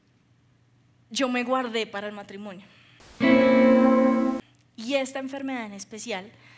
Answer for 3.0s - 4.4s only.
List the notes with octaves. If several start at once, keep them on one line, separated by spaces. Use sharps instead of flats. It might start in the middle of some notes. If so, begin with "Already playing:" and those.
A#3 C4 C#4 E4